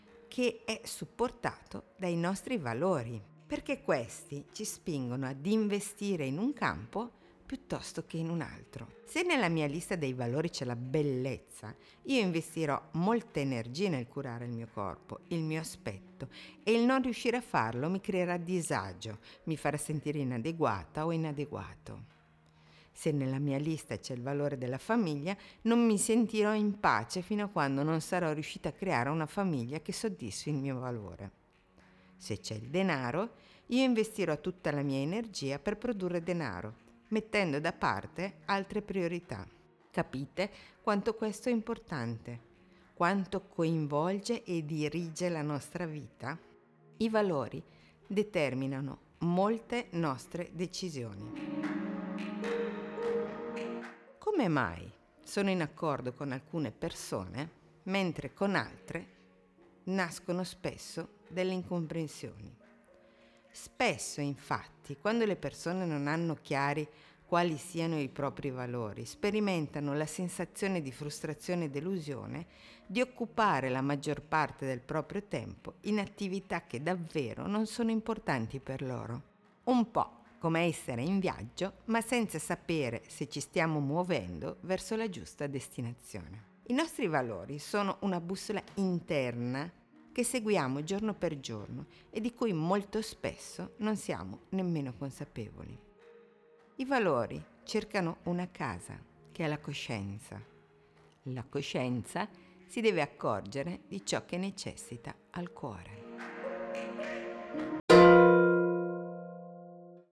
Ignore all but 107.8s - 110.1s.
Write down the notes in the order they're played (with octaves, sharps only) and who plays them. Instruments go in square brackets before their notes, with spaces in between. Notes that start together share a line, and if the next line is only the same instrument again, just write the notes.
[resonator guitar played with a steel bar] F3 F4 A#4 B4 D#5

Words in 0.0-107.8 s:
che è supportato dai nostri valori, perché questi ci spingono ad investire in un campo piuttosto che in un altro. Se nella mia lista dei valori c'è la bellezza, io investirò molta energia nel curare il mio corpo, il mio aspetto e il non riuscire a farlo mi creerà disagio, mi farà sentire inadeguata o inadeguato. Se nella mia lista c'è il valore della famiglia, non mi sentirò in pace fino a quando non sarò riuscita a creare una famiglia che soddisfi il mio valore. Se c'è il denaro, io investirò tutta la mia energia per produrre denaro mettendo da parte altre priorità. Capite quanto questo è importante, quanto coinvolge e dirige la nostra vita? I valori determinano molte nostre decisioni. Come mai sono in accordo con alcune persone mentre con altre nascono spesso delle incomprensioni? Spesso, infatti, quando le persone non hanno chiari quali siano i propri valori, sperimentano la sensazione di frustrazione e delusione di occupare la maggior parte del proprio tempo in attività che davvero non sono importanti per loro. Un po' come essere in viaggio, ma senza sapere se ci stiamo muovendo verso la giusta destinazione. I nostri valori sono una bussola interna che seguiamo giorno per giorno e di cui molto spesso non siamo nemmeno consapevoli. I valori cercano una casa, che è la coscienza. La coscienza si deve accorgere di ciò che necessita al cuore.